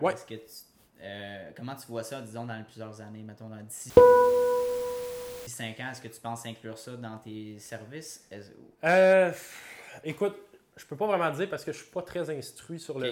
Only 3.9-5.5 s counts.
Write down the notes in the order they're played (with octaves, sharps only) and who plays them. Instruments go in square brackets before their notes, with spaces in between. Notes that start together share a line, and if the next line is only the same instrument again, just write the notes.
[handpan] B4